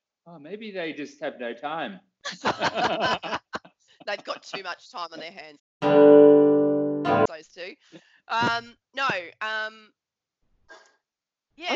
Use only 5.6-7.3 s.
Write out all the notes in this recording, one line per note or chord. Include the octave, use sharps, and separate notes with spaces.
D3 G3 B3 D4
A2 G3 B3 F4